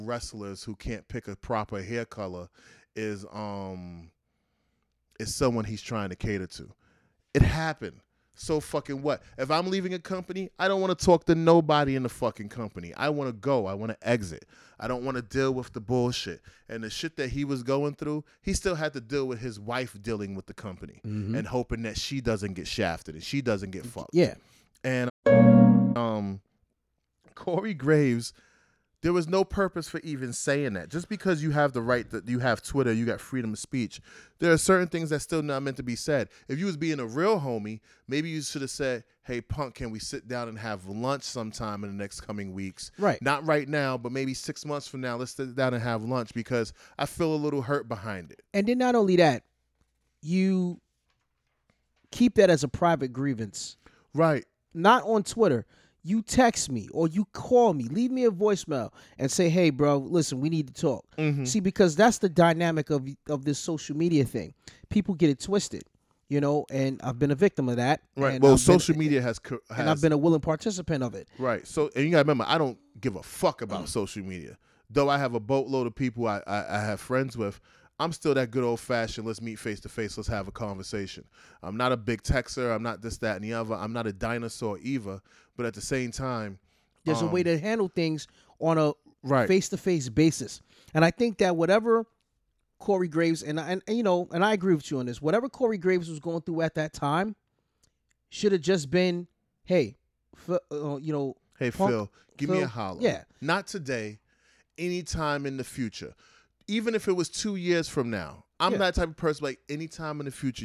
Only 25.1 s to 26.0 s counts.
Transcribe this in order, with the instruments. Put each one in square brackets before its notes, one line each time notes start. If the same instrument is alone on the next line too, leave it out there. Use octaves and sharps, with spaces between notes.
[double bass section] B2 G3 A#3 C#4 [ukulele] C#5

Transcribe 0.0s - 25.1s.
wrestlers who can't pick a proper hair color is um is someone he's trying to cater to. It happened. So fucking what? If I'm leaving a company, I don't want to talk to nobody in the fucking company. I want to go. I want to exit. I don't want to deal with the bullshit. And the shit that he was going through, he still had to deal with his wife dealing with the company and hoping that she doesn't get shafted and she doesn't get fucked. yeah. And